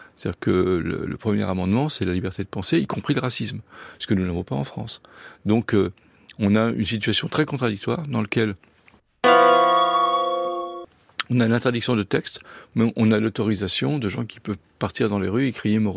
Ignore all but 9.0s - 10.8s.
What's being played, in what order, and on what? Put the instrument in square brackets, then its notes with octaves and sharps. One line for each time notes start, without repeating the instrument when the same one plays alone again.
[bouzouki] F3 [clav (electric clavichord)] B3 E4 F5 [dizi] C#6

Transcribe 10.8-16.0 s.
on a l'interdiction de texte, mais on a l'autorisation de gens qui peuvent partir dans les rues et crier mort